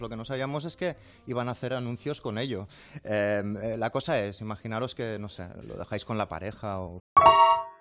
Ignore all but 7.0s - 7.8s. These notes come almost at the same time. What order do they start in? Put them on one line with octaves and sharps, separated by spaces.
C#6 E5 A#5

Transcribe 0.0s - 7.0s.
Lo que no sabíamos es que iban a hacer anuncios con ello. Eh, eh, la cosa es, imaginaros que, no sé, lo dejáis con la pareja o